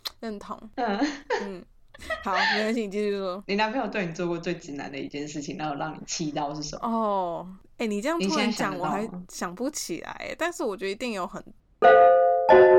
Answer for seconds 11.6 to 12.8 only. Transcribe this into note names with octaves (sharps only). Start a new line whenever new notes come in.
A4 C5 F5
F#4 C5 D#5 A5